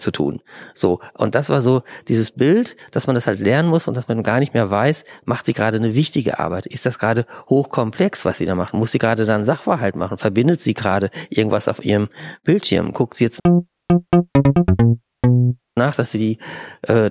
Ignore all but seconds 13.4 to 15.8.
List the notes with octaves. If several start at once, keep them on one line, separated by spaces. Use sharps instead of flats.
F3
F3
F3
C#3
C#3
F3
F#2
A#2
B2